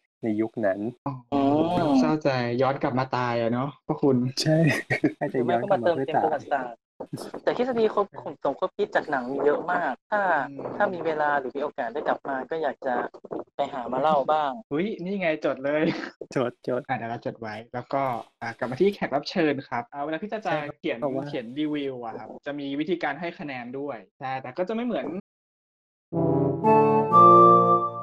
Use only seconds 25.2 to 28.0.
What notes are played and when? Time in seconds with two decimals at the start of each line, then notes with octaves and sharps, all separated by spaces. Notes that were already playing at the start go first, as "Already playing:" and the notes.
26.14 G2 C#3 E3
26.64 A2 D3 A3 A5
27.12 A#2 F3 D6